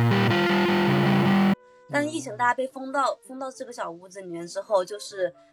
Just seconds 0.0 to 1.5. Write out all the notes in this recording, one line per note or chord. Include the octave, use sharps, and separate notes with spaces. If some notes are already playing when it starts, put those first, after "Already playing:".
Already playing: A#2
G3 G4
G3 F4
G3
G3
C#3
G3
G3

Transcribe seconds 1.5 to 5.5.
但是疫情大家被封到封到这个小屋子里面之后，就是